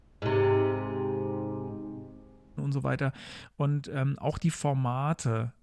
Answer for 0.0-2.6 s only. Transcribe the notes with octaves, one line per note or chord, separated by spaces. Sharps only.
G#2 C3